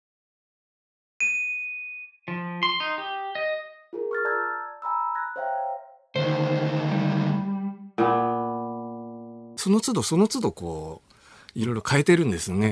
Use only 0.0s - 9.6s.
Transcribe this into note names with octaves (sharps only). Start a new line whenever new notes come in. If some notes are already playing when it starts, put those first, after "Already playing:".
D#7
F3
C6
D#4
G4
D#5
F4 G#4 A#4
C#6 F6 A6
D5 A5 A#5 E6 G6 G#6
G#5 A#5 B5 E6
F#6 G#6 A#6
C5 C#5 E5 F5 G5 A#5
D2 D#3 C5
G3
A#2 B3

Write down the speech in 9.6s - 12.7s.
その都度その都度こう、いろいろ変えてるんですよね。